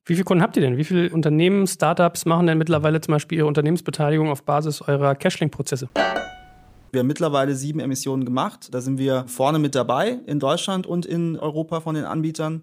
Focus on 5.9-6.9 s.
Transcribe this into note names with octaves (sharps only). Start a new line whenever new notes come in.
F#3 A3 G4 F#5
F#5